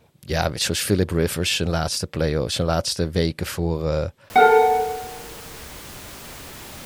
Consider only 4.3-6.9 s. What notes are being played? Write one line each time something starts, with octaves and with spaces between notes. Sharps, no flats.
A4 A#4 F#5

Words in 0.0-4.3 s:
ja, zoals Philip Rivers zijn laatste play zijn laatste weken voor, uh,